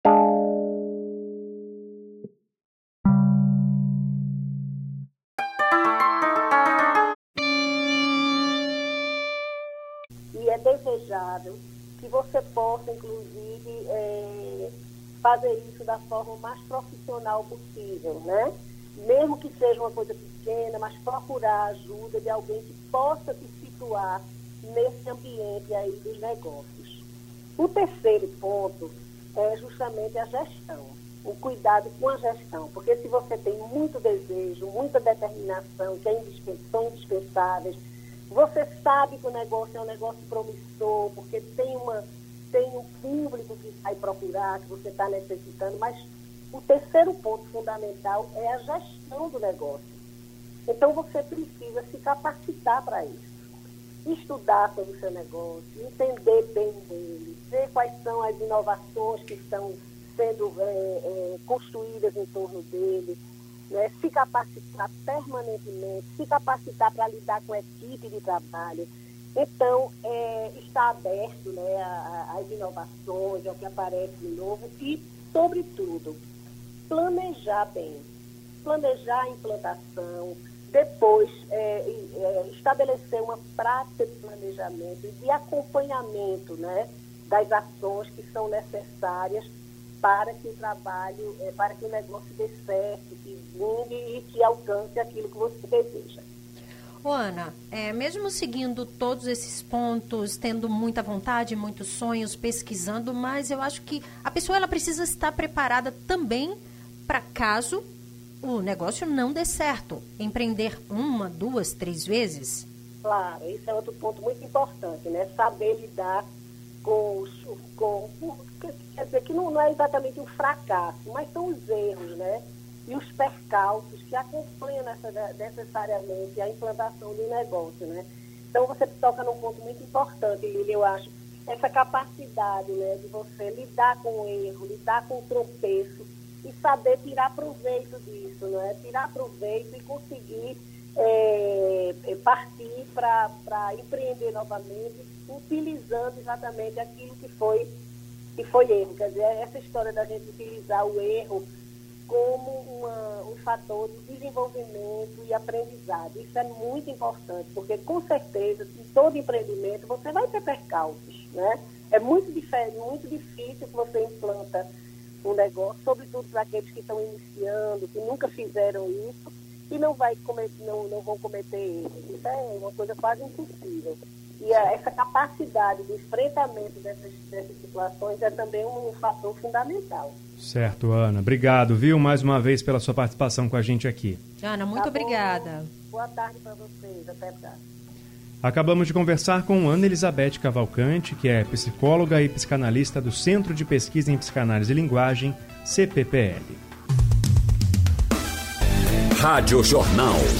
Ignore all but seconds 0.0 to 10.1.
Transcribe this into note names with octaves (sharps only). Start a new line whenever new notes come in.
G#3 D4 F5
C#3 G3
G5
D5
E4
A3
C6
D#4
A4
C#4
D#4
D4
G#4
C#4 D5